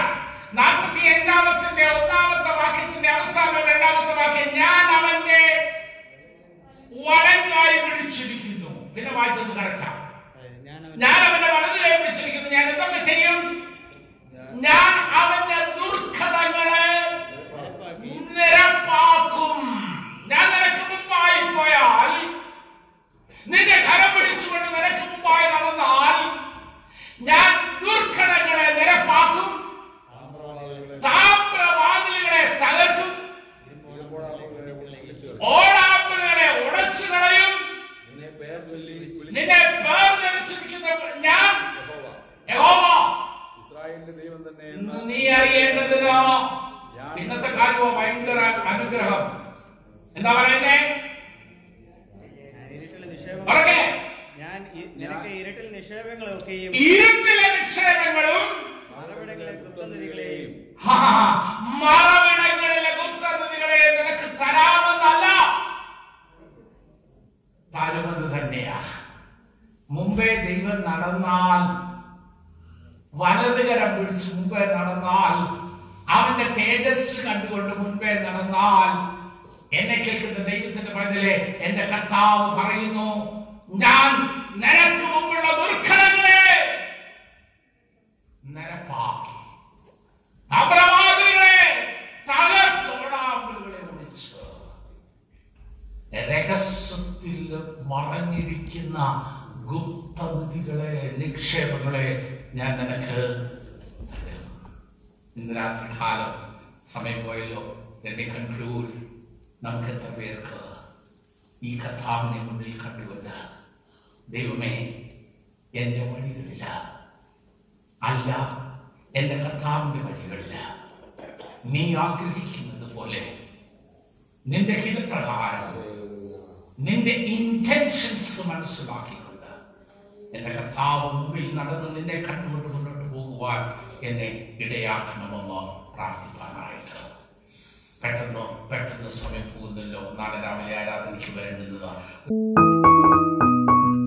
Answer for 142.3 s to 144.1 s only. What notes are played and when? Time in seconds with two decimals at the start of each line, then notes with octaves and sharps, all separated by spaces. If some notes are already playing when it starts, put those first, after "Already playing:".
Already playing: A3
142.56 E3 D#6
142.84 C#6
142.98 D#4
143.04 C#6
143.12 D#6
143.40 B2 D#6
143.68 C#6
143.83 B2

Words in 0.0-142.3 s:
നാൽപ്പത്തി അഞ്ചാമത്തിന്റെ ഒന്നാമത്തെ വാക്യത്തിന്റെ അവസാനം രണ്ടാമത്തെ വാക്യം ഞാൻ അവന്റെ വലങ്ങായി വിളിച്ചിരിക്കുന്നു പിന്നെ വായിച്ചത് കറക്റ്റാ. ഞാൻ അവനെ വലതിലേ പിടിച്ചിരിക്കുന്നു. ഞാൻ എന്തൊക്കെ ചെയ്യും? ഞാൻ അവന്റെ ദുർഘടങ്ങളെ നിരപ്പാക്കും. ഞാൻ നിനക്ക് മുമ്പായി പോയാൽ നിന്റെ കരം പിടിച്ചുകൊണ്ട് നിനക്ക് മുമ്പായി നടന്നാൽ ഞാൻ ദുർഘടങ്ങളെ നിരപ്പാക്കും. താമ്രവാതിലുകളെ തകർക്കും. ഓടാമ്പുകളെ ഉടച്ചു കളയും. നിന്നെ പേർ നിന്നെ ദൈവം തന്നെ നീ ഇന്നത്തെ കാലവും ഭയങ്കര അനുഗ്രഹം. എന്താ പറയുന്നേ? ഞാൻ മറവിടങ്ങളിലെ ഗുപ്തനിധികളെയും നിനക്ക് തരാമെന്നല്ല തരുമെന്ന് തന്നെയാ. മുമ്പേ ദൈവം നടന്നാൽ വലതുകരം പിടിച്ച് മുമ്പേ നടന്നാൽ അവന്റെ തേജസ് കണ്ടുകൊണ്ട് മുൻപേ നടന്നാൽ എന്നെ കേൾക്കുന്ന ദൈവത്തിന്റെ പതിലെ എന്റെ കർത്താവ് പറയുന്നു ഞാൻ നിനക്ക് മുമ്പുള്ള ദുർഘടങ്ങളെ നിക്ഷേപങ്ങളെ ഞാൻ നിനക്ക് ഇന്ന് രാത്രി കാലം സമയം പോയല്ലോ. എന്നെ കൺക്ലൂഡ് നമുക്ക് എത്ര പേർക്ക്? ഈ കഥാവിനെ മുന്നിൽ കണ്ടുകൊണ്ട് ദൈവമേ എന്റെ വഴികളില്ല അല്ല എന്റെ കർത്താവിന്റെ വഴികളില്ല നീ ആഗ്രഹിക്കുന്നത് പോലെ നിന്റെ ഹിതപ്രകാരം നിന്റെ ഇന്റൻഷൻസ് മനസ്സിലാക്കിക്കൊണ്ട് എന്റെ കർത്താവ് മുമ്പിൽ നടന്ന് നിന്നെ കണ്ടുകൊണ്ട് മുന്നോട്ട് പോകുവാൻ എന്നെ ഇടയാക്കണമെന്ന് പ്രാർത്ഥിക്കാനായിട്ട് പെട്ടെന്ന് പെട്ടെന്ന് സമയം പോകുന്നല്ലോ നാളെ രാവിലെ ആരാധനയ്ക്ക് വരേണ്ടുന്നത്.